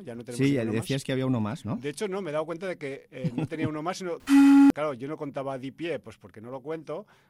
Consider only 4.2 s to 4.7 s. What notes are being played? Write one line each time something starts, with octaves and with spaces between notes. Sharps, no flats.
C#4